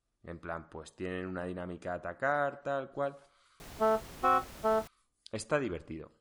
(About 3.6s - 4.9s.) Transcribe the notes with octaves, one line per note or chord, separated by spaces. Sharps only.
A3
C4 F#4
A3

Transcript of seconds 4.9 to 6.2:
Está divertido.